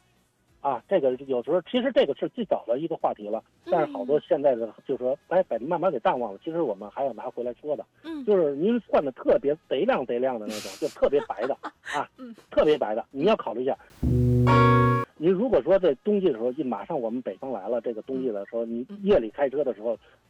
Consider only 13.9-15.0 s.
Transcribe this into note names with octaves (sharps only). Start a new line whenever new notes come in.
D2 B2
C#4 A#4 C#5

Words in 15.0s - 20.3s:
您如果说在冬季的时候，就马上我们北方来了，这个冬季的时候，你嗯夜里开车的时候，